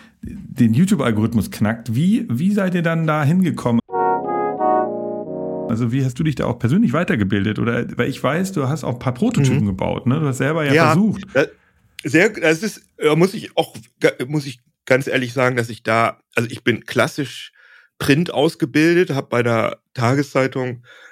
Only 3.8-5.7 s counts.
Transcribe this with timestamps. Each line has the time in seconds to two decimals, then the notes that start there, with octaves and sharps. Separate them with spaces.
3.91 F2 C#3 G#3 B3 F#4 A#4
4.24 F4 G#4
4.57 A#1 A#2 G#3 D#4 F#4
5.23 F#2 D#3 A#3